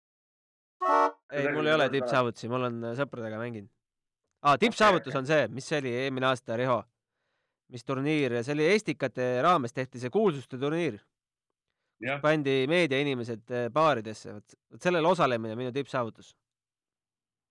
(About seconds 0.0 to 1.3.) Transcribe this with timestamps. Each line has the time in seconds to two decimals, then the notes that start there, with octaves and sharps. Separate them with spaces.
0.82 F#4
0.85 E5
0.88 D4
0.92 A#4